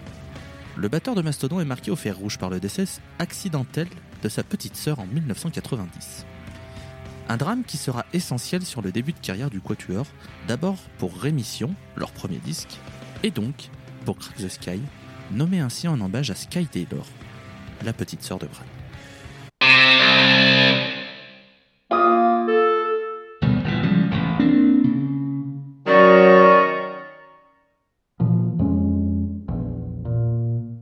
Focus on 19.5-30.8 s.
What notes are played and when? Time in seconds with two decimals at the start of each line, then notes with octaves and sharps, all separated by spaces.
19.62 C3
19.98 C2
21.91 A#3 F4 D#6
22.48 A4
23.42 D2 B2 D#3 G3
23.64 G1 A#2 D#3 E3
23.83 C#3 F3 G3 G#3
24.10 D#1 A1 E2
24.39 A#3 C4 D4
24.84 C#3
25.87 D#3 F#3 C#4 D5 A#5 C#6
28.20 A#2 E3 F3
28.59 F2 G#3 C#4
29.48 A#1 E2
30.05 A#2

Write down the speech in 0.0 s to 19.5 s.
Le batteur de Mastodon est marqué au fer rouge par le décès accidentel de sa petite sœur en 1990. Un drame qui sera essentiel sur le début de carrière du Quatuor, d'abord pour Rémission, leur premier disque, et donc pour Crack the Sky, nommé ainsi en hommage à Sky Taylor, la petite sœur de Bran.